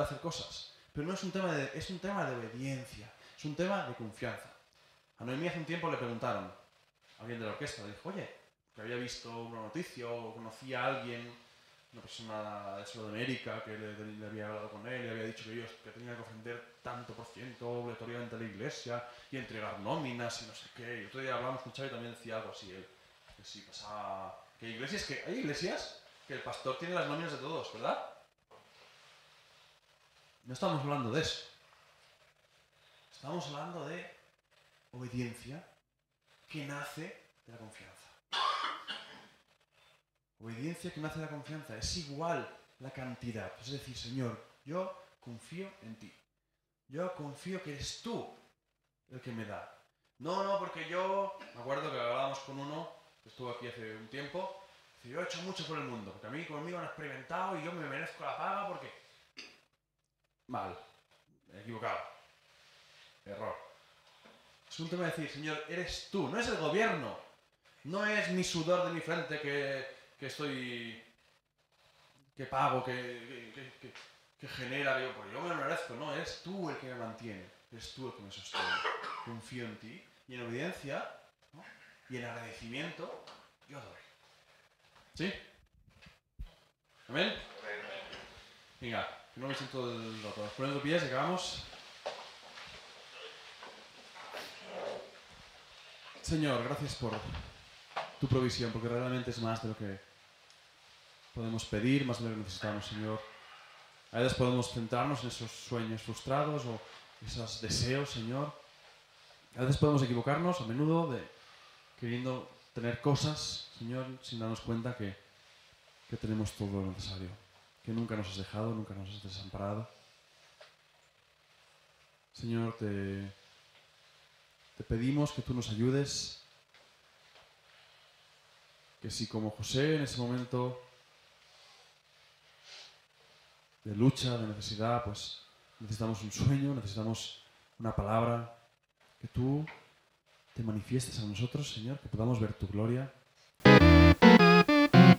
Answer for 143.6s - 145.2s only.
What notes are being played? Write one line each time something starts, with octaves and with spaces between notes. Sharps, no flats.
C3 G3 D#4 G#4 B4
E2 D4
F#3 A3 A#3 B4
F3 G#4 D#6
D4
C3 F3 F#3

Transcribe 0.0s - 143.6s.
hacer cosas. Pero no es un tema de, es un tema de obediencia, es un tema de confianza. A Noemí hace un tiempo le preguntaron, a alguien de la orquesta, dijo, oye, que había visto una noticia o conocía a alguien, una persona de Sudamérica que le, había hablado con él y había dicho que, ellos, que tenía que ofender tanto por ciento obligatoriamente a la iglesia y entregar nóminas y no sé qué. Y otro día hablábamos con Xavi y también decía algo así, él, que sí pasaba... Que hay iglesias que, hay iglesias que el pastor tiene las nóminas de todos, ¿verdad? No estamos hablando de eso. Estamos hablando de obediencia que nace de la confianza. Obediencia que nace de la confianza. Es igual la cantidad. Es decir, Señor, yo confío en ti. Yo confío que eres tú el que me da. No, no, porque yo... Me acuerdo que hablábamos con uno que estuvo aquí hace un tiempo. Dice, yo he hecho mucho por el mundo, porque a mí conmigo han experimentado y yo me merezco la paga porque... Mal. Equivocado. Error. Es un tema de decir, Señor, eres tú, no es el gobierno. No es mi sudor de mi frente que, que estoy... que pago, que, que, genera, digo, pues yo me lo merezco. No, eres tú el que me mantiene. Eres tú el que me sostiene. Confío en ti. Y en obediencia ¿no? y en agradecimiento, yo doy. ¿Sí? ¿Amén? Venga, que no me siento el rato. Nos ponemos pies acabamos. Señor, gracias por tu provisión, porque realmente es más de lo que podemos pedir, más lo que necesitamos, Señor. A veces podemos centrarnos en esos sueños frustrados o esos deseos, Señor. A veces podemos equivocarnos, a menudo, de queriendo tener cosas, Señor, sin darnos cuenta que, que tenemos todo lo necesario, que nunca nos has dejado, nunca nos has desamparado. Señor, te, te pedimos que tú nos ayudes, que si como José en ese momento de lucha, de necesidad, pues necesitamos un sueño, necesitamos una palabra, que tú te manifiestes a nosotros, Señor, que podamos ver tu gloria